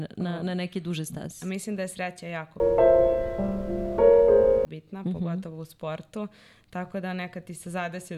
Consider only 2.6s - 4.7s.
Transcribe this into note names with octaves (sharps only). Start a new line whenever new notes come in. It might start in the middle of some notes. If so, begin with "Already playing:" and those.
Already playing: E3 F4 A#4 C#5
F4 C5 E5
F4
G3
F4
A#3 A#4 C#5
A#3 G#4 C5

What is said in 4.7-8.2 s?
bitna, pogotovo u sportu, tako da nekad ti se zadesi